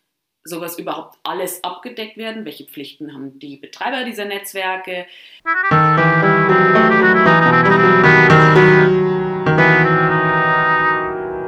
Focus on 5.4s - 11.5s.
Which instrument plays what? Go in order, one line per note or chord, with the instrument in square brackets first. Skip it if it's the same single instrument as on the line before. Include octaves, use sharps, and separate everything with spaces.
[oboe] E4
F#4
G4
[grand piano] D#3 [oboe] A4
[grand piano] E3 [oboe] G4
[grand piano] G3 [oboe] E4
[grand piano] F#3 [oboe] C4
[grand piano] A3
[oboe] G4
[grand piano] F#3 [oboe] F#4
[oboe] E4
[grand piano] E3 [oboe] D#4
[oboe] D#4
[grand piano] B2
[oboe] C4
E4
[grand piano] G3 [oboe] D#4
[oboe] C4
[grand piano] F#3
[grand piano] D#3 [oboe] B3
[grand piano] D#3 [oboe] C4
[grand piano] F#3 [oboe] B3
[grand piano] D#3
[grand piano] E3 [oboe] B3
[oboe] C4
D#4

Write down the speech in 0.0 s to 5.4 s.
sowas überhaupt alles abgedeckt werden? Welche Pflichten haben die Betreiber dieser Netzwerke?